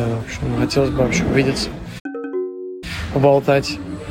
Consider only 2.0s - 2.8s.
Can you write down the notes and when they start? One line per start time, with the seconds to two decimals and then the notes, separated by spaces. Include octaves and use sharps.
2.05 C#4
2.14 A#4
2.24 C#4
2.33 F#4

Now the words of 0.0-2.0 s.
В общем, хотелось бы вообще увидеться,